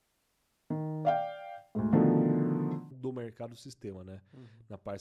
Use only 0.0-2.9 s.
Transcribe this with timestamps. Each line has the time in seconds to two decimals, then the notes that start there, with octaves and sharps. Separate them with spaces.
0.70 D#3
1.05 D5 F5 G5
1.75 D2 G#2
1.92 B2 D3 D#3 F3 A3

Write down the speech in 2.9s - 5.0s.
do mercado do sistema, né? Uhum. Na parte